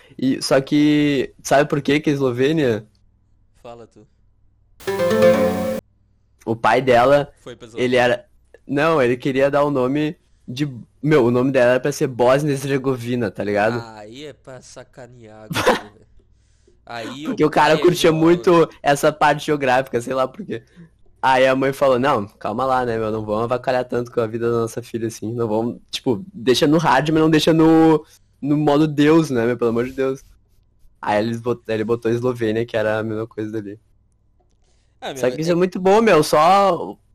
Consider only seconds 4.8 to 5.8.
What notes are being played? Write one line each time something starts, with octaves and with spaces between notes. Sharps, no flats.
G3
F3
A3
F3
F#2